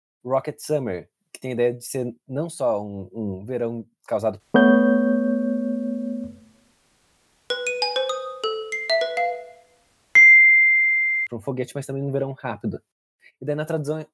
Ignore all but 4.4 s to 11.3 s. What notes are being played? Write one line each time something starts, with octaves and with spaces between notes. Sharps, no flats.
A3 B3 C#5 G6
B4
D#7
G#5
C5
D#6
A4
C7
E5
B4
F5
C7